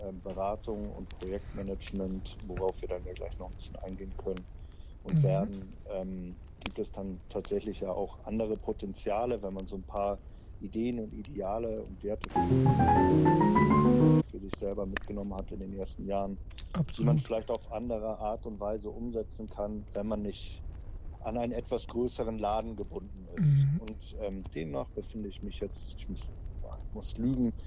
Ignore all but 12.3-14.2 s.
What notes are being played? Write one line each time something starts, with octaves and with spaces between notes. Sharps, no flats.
F2 G#5
C3
E1 G#5
E2 G5
G#5
F#2 A5
D#3
F3 A5
G#3 A#5
D2 B5
D2 C6
B3
D#3